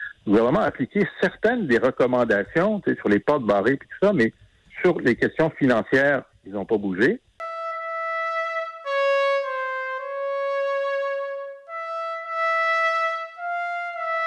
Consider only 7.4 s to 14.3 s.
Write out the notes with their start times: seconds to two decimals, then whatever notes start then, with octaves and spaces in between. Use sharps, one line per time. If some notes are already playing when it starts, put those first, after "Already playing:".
Already playing: E5
7.73 E5
8.87 C#5
9.44 C5
10.00 C#5
11.69 E5
12.26 E5
13.39 F5
13.96 E5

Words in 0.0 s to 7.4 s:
Le gouvernement a appliqué certaines des recommandations sur les portes barrées et tout ça, mais sur les questions financières, ils n'ont pas bougé.